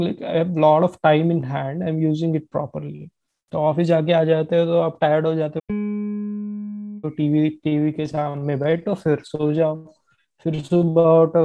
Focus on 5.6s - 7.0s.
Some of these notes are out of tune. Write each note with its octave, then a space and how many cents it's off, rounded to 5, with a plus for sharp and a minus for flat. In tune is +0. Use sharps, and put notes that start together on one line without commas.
G#3 +0